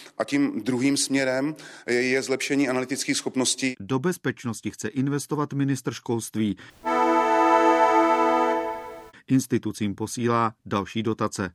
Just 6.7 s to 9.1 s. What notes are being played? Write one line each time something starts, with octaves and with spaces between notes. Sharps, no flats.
B3 E4 A4